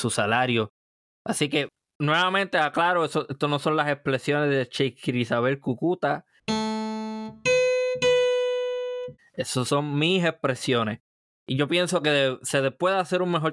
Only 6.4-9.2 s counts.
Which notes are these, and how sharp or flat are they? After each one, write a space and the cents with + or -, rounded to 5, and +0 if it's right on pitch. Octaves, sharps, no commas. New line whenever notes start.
A3 -15
B4 +40
B4 +10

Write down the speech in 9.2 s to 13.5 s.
eso son mis expresiones. Y yo pienso que se puede hacer un mejor